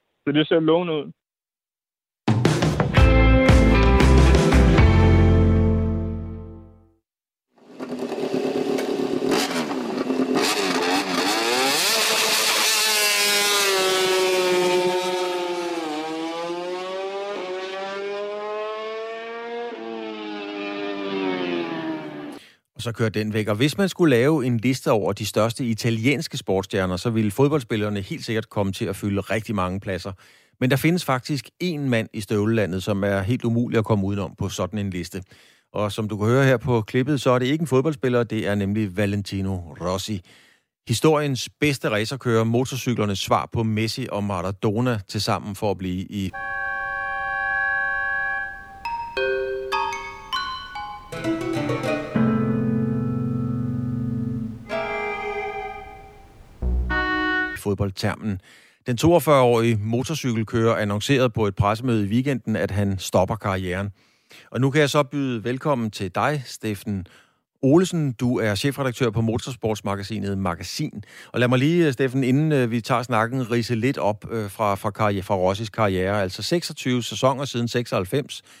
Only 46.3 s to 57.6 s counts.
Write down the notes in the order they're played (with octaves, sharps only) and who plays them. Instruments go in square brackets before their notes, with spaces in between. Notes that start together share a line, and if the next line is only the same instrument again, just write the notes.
[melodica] C#5 G5
[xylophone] A#5
G4 C5 G6
A5 A#5 C#6 D#6 G#6
C#7
C6 C#6 F#6
G#5
[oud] C#3 E3
E4
F#4
G2 D3 D4
D3 A#4 C#5
C4 D4 D#5
[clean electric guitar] F2 A2 C3 G#3 A3 B3
[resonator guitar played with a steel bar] G#3 A#3 E5 [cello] G#4 G5
[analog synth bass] B1
[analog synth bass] D#4 [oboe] F#4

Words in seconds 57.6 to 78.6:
fodboldtermen. Den 42-årige motorcykelkører annoncerede på et pressemøde i weekenden, at han stopper karrieren. Og nu kan jeg så byde velkommen til dig, Steffen Olesen. Du er chefredaktør på Motorsportsmagasinet Magasin. Og lad mig lige, øh, Steffen, inden øh, vi tager snakken, rise lidt op øh, fra, fra, karriere, fra Rossis karriere. Altså 26 sæsoner siden 96,